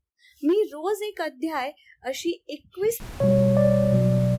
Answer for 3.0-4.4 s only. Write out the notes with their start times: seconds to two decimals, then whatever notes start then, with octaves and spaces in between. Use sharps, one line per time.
3.20 B2 G3 C#5
3.57 D5
3.92 B2 F#3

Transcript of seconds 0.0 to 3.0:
मी रोज एक अध्याय अशी एकवीस